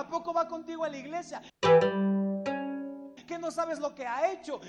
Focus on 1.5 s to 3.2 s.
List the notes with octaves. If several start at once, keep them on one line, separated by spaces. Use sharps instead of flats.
E3 G4 B4
G3
C#4